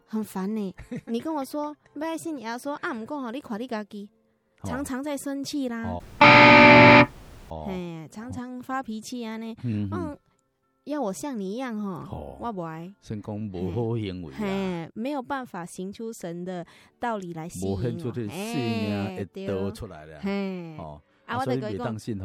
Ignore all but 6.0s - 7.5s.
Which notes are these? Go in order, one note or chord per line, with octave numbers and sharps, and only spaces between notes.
B2 D4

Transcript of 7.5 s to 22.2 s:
嘿，常常发脾气啊呢。嗯。要我像你一样哈，我不爱。神功不好行为，嘿，没有办法行出神的道理来吸引我。哎，都出来了。嘿，哦，啊，我得跟你讲，